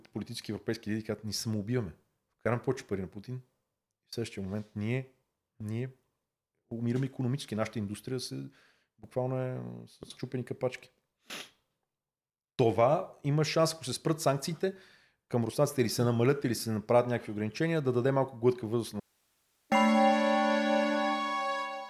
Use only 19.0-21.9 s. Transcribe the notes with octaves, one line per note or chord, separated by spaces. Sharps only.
A3 D4 C#5 G5 B5 C7 F7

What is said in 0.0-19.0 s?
политически европейски лидери, казват, ни самоубиваме. Вкарам повече пари на Путин, в същия момент ние, ние умираме економически. Нашата индустрия се, буквално е с чупени капачки. Това има шанс, ако се спрат санкциите към руснаците или се намалят или се направят някакви ограничения, да даде малко глътка въздух